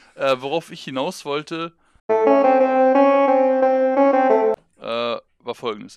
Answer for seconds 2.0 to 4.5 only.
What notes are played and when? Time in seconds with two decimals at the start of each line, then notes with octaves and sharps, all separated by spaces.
2.09 A3
2.26 C#4
2.44 C4
2.60 C4
2.95 C#4
3.28 C4
3.62 C4
3.97 C#4
4.13 C4
4.30 A3